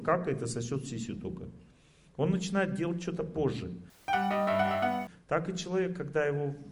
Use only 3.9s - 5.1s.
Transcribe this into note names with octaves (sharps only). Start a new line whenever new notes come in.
G5
G3 F#5
G3 D#5
G2 E5
F#5
G3
E5
B3 F#5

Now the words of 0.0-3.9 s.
Как это сосет сисю только? Он начинает делать что-то позже.